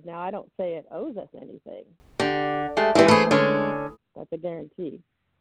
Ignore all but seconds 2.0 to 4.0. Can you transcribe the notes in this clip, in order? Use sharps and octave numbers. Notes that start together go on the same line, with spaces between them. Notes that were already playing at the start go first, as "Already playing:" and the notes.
D3 G4
G#3 A3 G4
E3 G#3 E4 G4
E3 A3 G#4 C5
D3 G#3 C#4 C#5